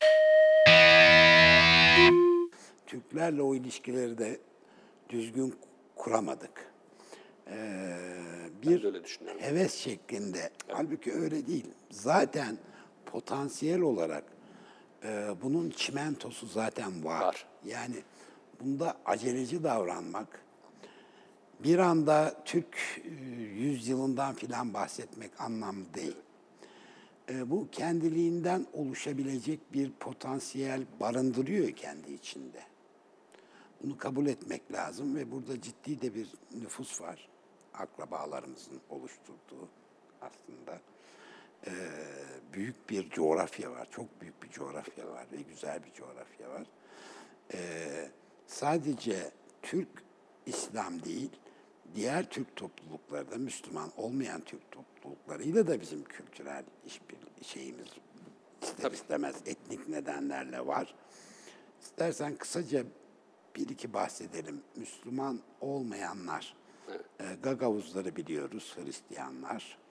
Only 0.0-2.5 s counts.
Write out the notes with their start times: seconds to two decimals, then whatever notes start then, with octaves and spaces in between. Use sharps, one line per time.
0.01 D#5
0.67 E3 B3
1.95 F4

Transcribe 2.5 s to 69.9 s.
Türklerle o ilişkileri de düzgün kuramadık. e, Ben bir öyle heves şeklinde. Halbuki öyle değil. Zaten potansiyel olarak e, bunun çimentosu zaten var. Var. Yani bunda aceleci davranmak, bir anda Türk e, yüzyılından filan bahsetmek anlamlı değil. E, Bu kendiliğinden oluşabilecek bir potansiyel barındırıyor kendi içinde. Bunu kabul etmek lazım ve burada ciddi de bir nüfus var. Akrabalarımızın oluşturduğu aslında. E, büyük bir coğrafya var. Çok büyük bir coğrafya var ve güzel bir coğrafya var. E, sadece Türk İslam değil, diğer Türk toplulukları da Müslüman olmayan Türk topluluklarıyla da bizim kültürel işbir şeyimiz ister istemez etnik nedenlerle var. İstersen kısaca bir iki bahsedelim. Müslüman olmayanlar, e, Gagavuzları biliyoruz, Hristiyanlar.